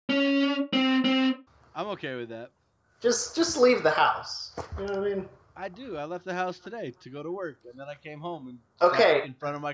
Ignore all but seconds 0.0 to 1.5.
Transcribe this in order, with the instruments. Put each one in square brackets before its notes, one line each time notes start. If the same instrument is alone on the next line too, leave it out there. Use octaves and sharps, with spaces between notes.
[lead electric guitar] C#4
C4
C4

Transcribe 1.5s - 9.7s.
I'm okay with that. Just just leave the house. You know what I mean? I do. I left the house today to go to work, and then I came home and Okay. in front of my